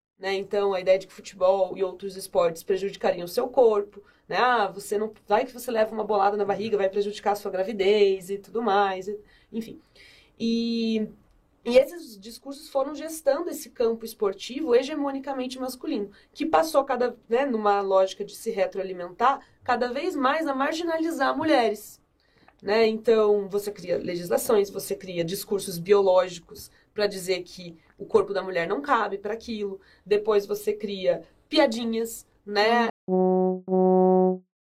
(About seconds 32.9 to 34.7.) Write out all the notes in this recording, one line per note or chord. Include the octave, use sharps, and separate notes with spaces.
F#3
F#3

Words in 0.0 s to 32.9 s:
né? Então, a ideia de que futebol e outros esportes prejudicariam o seu corpo, né? Ah, você não vai que você leva uma bolada na barriga, vai prejudicar a sua gravidez e tudo mais, e, enfim. E, e esses discursos foram gestando esse campo esportivo hegemonicamente masculino, que passou cada, né, numa lógica de se retroalimentar, cada vez mais a marginalizar mulheres. Né? Então, você cria legislações, você cria discursos biológicos para dizer que o corpo da mulher não cabe para aquilo. Depois você cria piadinhas, né?